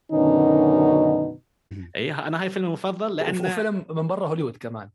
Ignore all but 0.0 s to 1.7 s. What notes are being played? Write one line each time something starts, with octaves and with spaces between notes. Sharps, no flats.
F#2 B2 D3 D#3 C#4 D#4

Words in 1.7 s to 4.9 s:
إي أنا هاي فيلم المفضل لأنه وفيلم من برا هوليوود كمان.